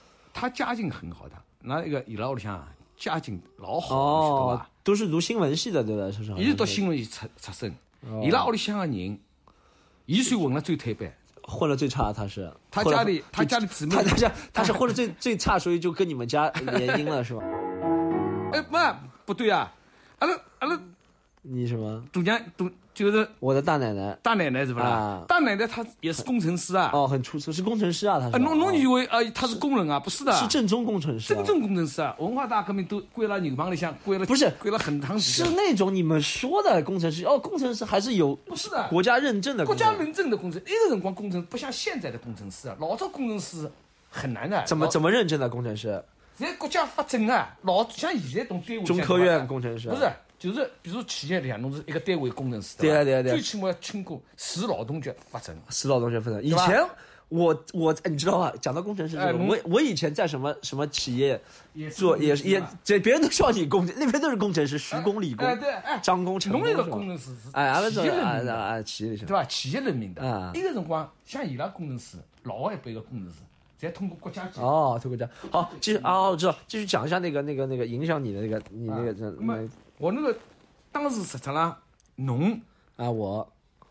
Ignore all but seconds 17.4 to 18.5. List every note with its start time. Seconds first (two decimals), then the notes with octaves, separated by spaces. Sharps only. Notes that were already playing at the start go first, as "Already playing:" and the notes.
Already playing: F#2 E4
17.52 F#2
17.82 E3 E4
18.11 G#2 F#4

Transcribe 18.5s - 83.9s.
哎，妈不对啊，阿拉阿拉。你什么？杜娘，杜就是我的大奶奶，大奶奶是不啦？大奶奶她也是工程师啊。哦，很出色，是工程师啊，她是。侬侬以为啊，她是工人啊？不是的，是正宗工程师。正宗工程师啊！文化大革命都归了牛棚里向，归了不是归了很长时间。是那种你们说的工程师哦，工程师还是有不是的国家认证的。国家认证的工程，那个辰光工程不像现在的工程师啊，老早工程师很难的。怎么怎么认证的工程师？现在国家发证啊，老像现在懂单位。中科院工程师不是。就是，比如企业里向，侬是一个单位工程师，对啊对啊对啊最起码要经过市劳动局发证，市劳动局发证。以前我我你知道吧？讲到工程师这个，我我以前在什么什么企业做，也是也这别人都叫你工，那边都是工程师，徐工、李工、张工、陈工是吧？工程师是哎，企业人民的，企业里向对吧？企业人民的，那个辰光像伊拉工程师，老一辈的工程师。再通过国家哦，通过国家好，继续啊，我知道，继续讲一下那个那个那个影响你的那个你那个那么我那个当时实质上侬？啊，我